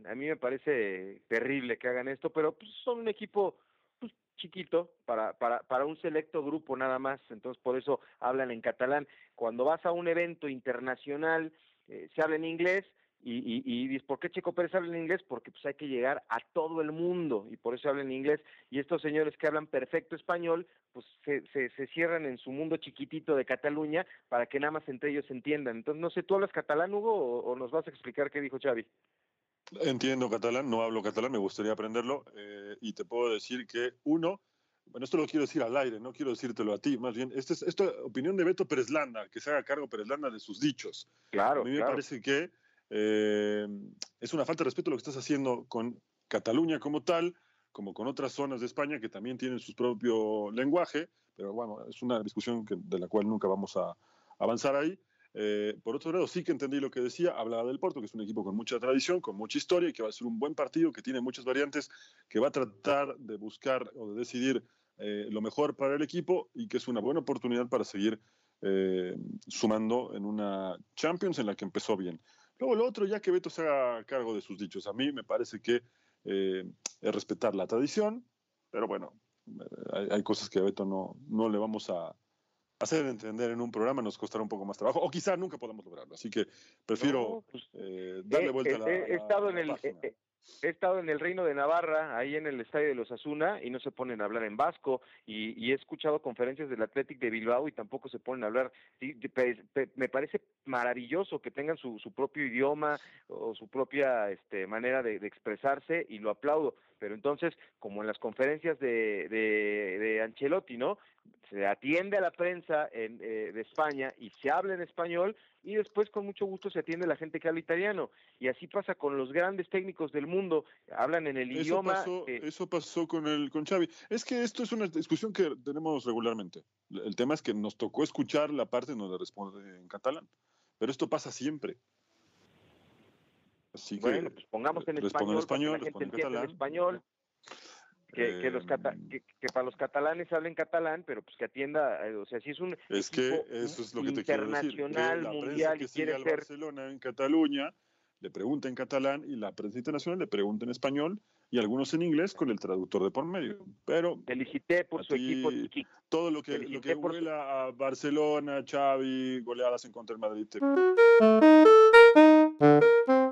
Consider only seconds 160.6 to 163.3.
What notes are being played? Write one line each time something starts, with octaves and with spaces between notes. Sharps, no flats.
C#4
F#4
A#4
A3
D#4
A4
A#4
D#4
D3
A#4
C4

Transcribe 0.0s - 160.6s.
A mí me parece terrible que hagan esto, pero pues, son un equipo pues, chiquito para, para, para un selecto grupo nada más, entonces por eso hablan en catalán. Cuando vas a un evento internacional, eh, se habla en inglés, y, y, y dices, ¿por qué Checo Pérez habla en inglés? Porque pues hay que llegar a todo el mundo y por eso habla en inglés. Y estos señores que hablan perfecto español, pues se, se, se cierran en su mundo chiquitito de Cataluña para que nada más entre ellos se entiendan. Entonces, no sé, ¿tú hablas catalán, Hugo, o, o nos vas a explicar qué dijo Xavi? Entiendo catalán, no hablo catalán, me gustaría aprenderlo eh, y te puedo decir que uno, bueno, esto lo quiero decir al aire, no quiero decírtelo a ti, más bien, esta es esta opinión de Beto Pérez Landa, que se haga cargo Pérez Landa de sus dichos. Claro. A mí me parece que eh, es una falta de respeto lo que estás haciendo con Cataluña como tal, como con otras zonas de España que también tienen su propio lenguaje, pero bueno, es una discusión de la cual nunca vamos a avanzar ahí. Eh, por otro lado, sí que entendí lo que decía, hablaba del Porto, que es un equipo con mucha tradición, con mucha historia y que va a ser un buen partido, que tiene muchas variantes, que va a tratar de buscar o de decidir eh, lo mejor para el equipo y que es una buena oportunidad para seguir eh, sumando en una Champions en la que empezó bien. Luego lo otro, ya que Beto se haga cargo de sus dichos, a mí me parece que eh, es respetar la tradición, pero bueno, hay, hay, cosas que a Beto no, no le vamos a hacer entender en un programa, nos costará un poco más trabajo, o quizá nunca podamos lograrlo, así que prefiero no, pues, eh, darle vuelta a la, he, estado la en el, he, estado en el Reino de Navarra, ahí en el estadio de los Asuna, y no se ponen a hablar en vasco, y, y he escuchado conferencias del Athletic de Bilbao y tampoco se ponen a hablar. Me parece maravilloso que tengan su, su propio idioma o su propia este, manera de, expresarse, y lo aplaudo. Pero entonces, como en las conferencias de, de, de Ancelotti, ¿no? Se atiende a la prensa en, eh, de España y se habla en español, y después con mucho gusto se atiende a la gente que habla italiano. Y así pasa con los grandes técnicos del mundo, hablan en el eso idioma. Pasó, eh, eso pasó con el con Xavi. Es que esto es una discusión que tenemos regularmente. El tema es que nos tocó escuchar la parte donde responde en catalán. Pero esto pasa siempre. Así que bueno, pues pongamos en respondo en español, español, que la gente en en español. Que, que los cata- Eh, que, que para los catalanes hablen catalán, pero pues que atienda, eh, o sea, si es un Es que eso es lo que te quiero decir. que la mundial que sigue al ser Barcelona en Cataluña le pregunta en catalán y la prensa internacional le pregunta en español y algunos en inglés con el traductor de por medio. Pero felicité por su ti, equipo todo lo que, lo que huela a Barcelona, Xavi, goleadas en contra del Madrid te